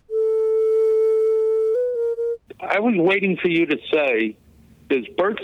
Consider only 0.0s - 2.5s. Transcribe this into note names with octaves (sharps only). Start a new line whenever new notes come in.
A4
B4
A#4
A#4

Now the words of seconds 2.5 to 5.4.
I was waiting for you to say, "Is Burt